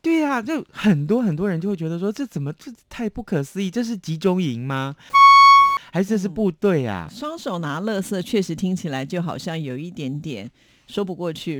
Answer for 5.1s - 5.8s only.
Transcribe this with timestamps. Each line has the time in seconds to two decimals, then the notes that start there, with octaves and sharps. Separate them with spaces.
5.14 C#6